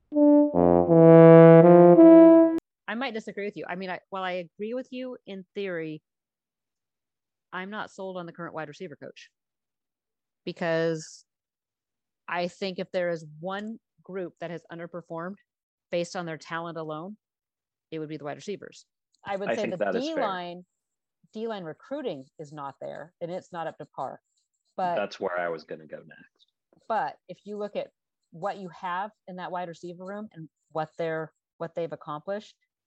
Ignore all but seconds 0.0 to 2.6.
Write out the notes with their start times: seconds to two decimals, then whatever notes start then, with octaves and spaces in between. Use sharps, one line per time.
0.14 D4
0.54 F2
0.89 E3
1.63 F3
1.96 E4